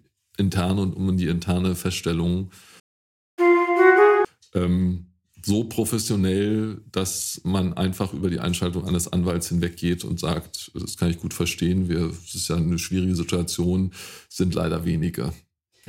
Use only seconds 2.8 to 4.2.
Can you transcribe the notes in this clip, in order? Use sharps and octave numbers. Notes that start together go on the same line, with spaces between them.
F4
F#4
G#4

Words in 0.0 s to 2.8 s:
interne und um die interne Feststellung.